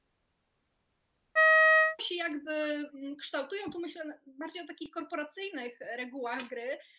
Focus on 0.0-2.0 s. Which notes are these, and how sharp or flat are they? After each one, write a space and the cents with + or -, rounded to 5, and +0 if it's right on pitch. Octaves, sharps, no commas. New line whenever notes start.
D#5 +30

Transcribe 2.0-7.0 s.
się jakby mm, kształtują, tu myślę bardziej o takich korporacyjnych regułach gry,